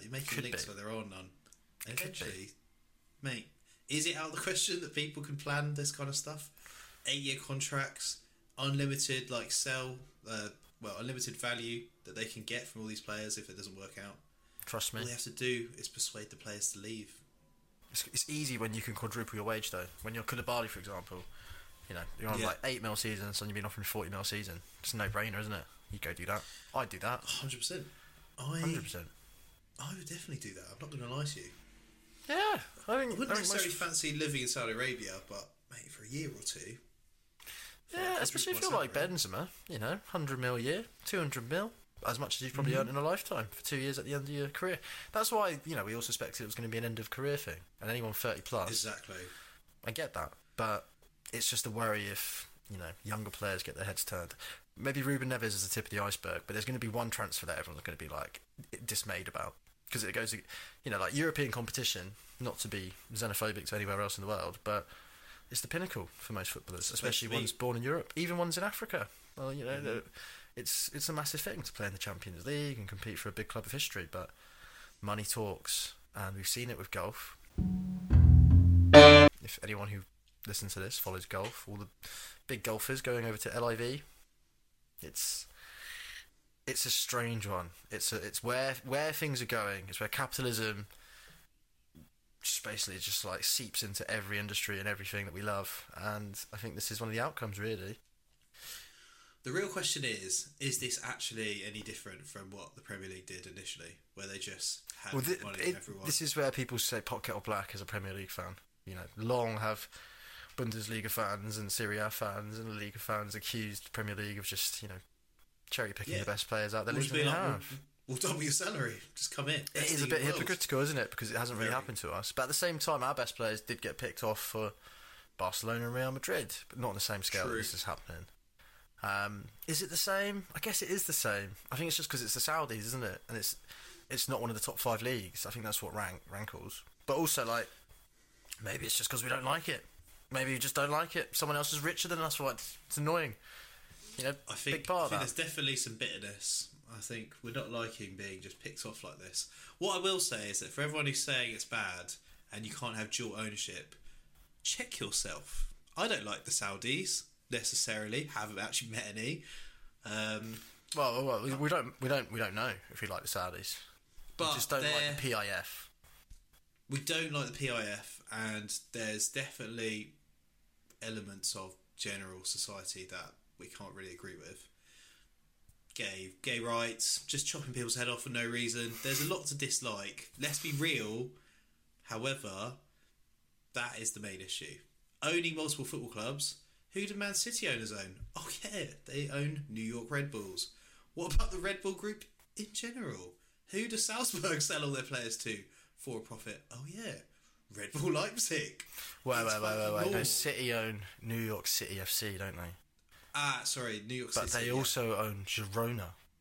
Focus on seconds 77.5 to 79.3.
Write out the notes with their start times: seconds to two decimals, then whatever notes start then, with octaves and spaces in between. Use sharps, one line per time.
77.58 D3 F#3
78.10 B1 E2
78.50 F2 D#4
78.94 D3 D5